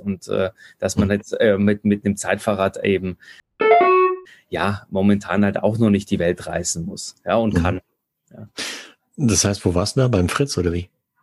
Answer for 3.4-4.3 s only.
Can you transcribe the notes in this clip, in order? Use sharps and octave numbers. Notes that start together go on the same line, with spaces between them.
A4
F5
F#4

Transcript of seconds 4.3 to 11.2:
ja momentan halt auch noch nicht die Welt reißen muss ja, und kann. Ja. Das heißt, wo warst du da? Beim Fritz oder wie?